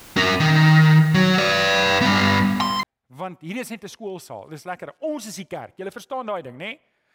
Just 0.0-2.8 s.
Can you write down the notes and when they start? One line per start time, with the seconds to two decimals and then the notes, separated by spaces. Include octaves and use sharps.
0.17 C#4 A#4
0.40 D#3
1.14 F#3
1.38 B4 D5
2.01 G2 B3
2.61 C6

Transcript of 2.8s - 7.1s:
want hierdie is net 'n skoolsaal. Dis lekker. Ons is die kerk. Jy verstaan daai ding, nê?